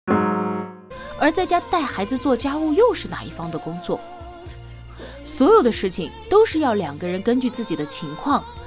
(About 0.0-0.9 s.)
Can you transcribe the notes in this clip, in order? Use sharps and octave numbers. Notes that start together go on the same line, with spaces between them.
G#2 F#3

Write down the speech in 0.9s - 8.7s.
而在家带孩子做家务又是哪一方的工作？所有的事情都是要两个人根据自己的情况